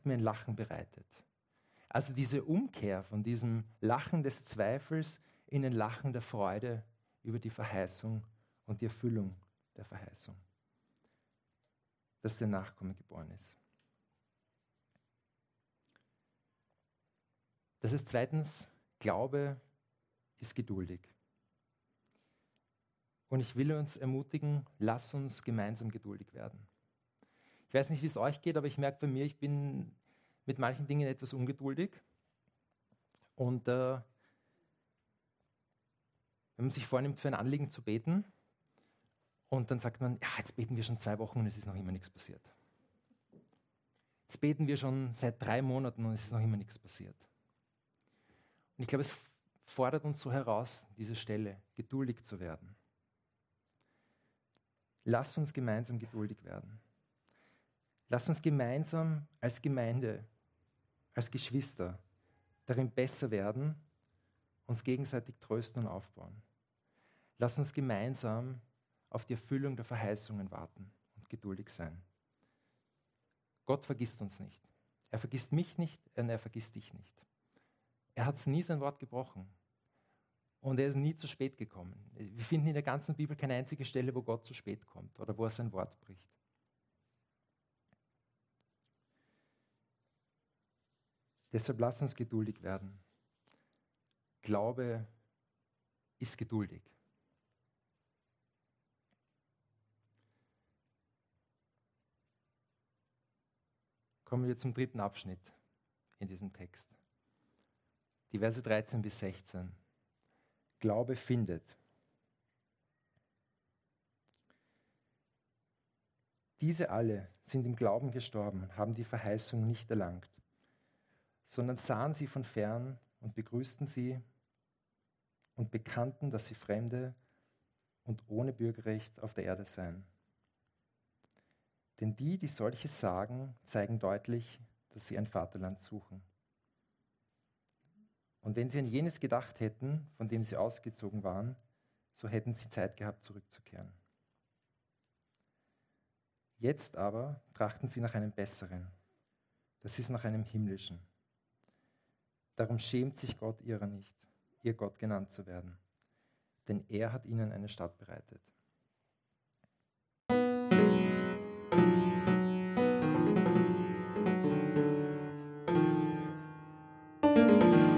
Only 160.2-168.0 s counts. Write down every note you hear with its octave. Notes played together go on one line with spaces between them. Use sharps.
B3
F#3
G#3
F3
F#3
F#3
B3
D#3
F3
G#3
F#3
F3
F#3
G#3
F#3
D3
D#3
D3
F3
D#3
D4
A#3
G#3
F3
D#3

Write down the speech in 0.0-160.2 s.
mir ein Lachen bereitet. Also diese Umkehr von diesem Lachen des Zweifels in ein Lachen der Freude über die Verheißung und die Erfüllung der Verheißung, dass der Nachkomme geboren ist. Das ist zweitens, Glaube ist geduldig. Und ich will uns ermutigen, lass uns gemeinsam geduldig werden. Ich weiß nicht, wie es euch geht, aber ich merke bei mir, ich bin mit manchen Dingen etwas ungeduldig. Und äh, wenn man sich vornimmt, für ein Anliegen zu beten, und dann sagt man, ja, jetzt beten wir schon zwei Wochen und es ist noch immer nichts passiert. Jetzt beten wir schon seit drei Monaten und es ist noch immer nichts passiert. Und ich glaube, es fordert uns so heraus, diese Stelle, geduldig zu werden. Lass uns gemeinsam geduldig werden. Lass uns gemeinsam als Gemeinde, als Geschwister darin besser werden, uns gegenseitig trösten und aufbauen. Lass uns gemeinsam auf die Erfüllung der Verheißungen warten und geduldig sein. Gott vergisst uns nicht. Er vergisst mich nicht und er vergisst dich nicht. Er hat nie sein Wort gebrochen. Und er ist nie zu spät gekommen. Wir finden in der ganzen Bibel keine einzige Stelle, wo Gott zu spät kommt oder wo er sein Wort bricht. Deshalb lass uns geduldig werden. Glaube ist geduldig. Kommen wir zum dritten Abschnitt in diesem Text. Die Verse 13 bis 16. Glaube findet. Diese alle sind im Glauben gestorben und haben die Verheißung nicht erlangt, sondern sahen sie von fern und begrüßten sie und bekannten, dass sie Fremde und ohne Bürgerrecht auf der Erde seien. Denn die, die solches sagen, zeigen deutlich, dass sie ein Vaterland suchen. Und wenn sie an jenes gedacht hätten, von dem sie ausgezogen waren, so hätten sie Zeit gehabt, zurückzukehren. Jetzt aber trachten sie nach einem besseren, das ist nach einem himmlischen. Darum schämt sich Gott ihrer nicht, ihr Gott genannt zu werden, denn er hat ihnen eine Stadt bereitet.